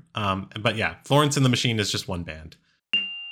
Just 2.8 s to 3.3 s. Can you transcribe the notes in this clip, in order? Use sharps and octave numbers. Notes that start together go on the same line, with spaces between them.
F7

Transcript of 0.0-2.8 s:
Um, but yeah, Florence and the Machine is just one band,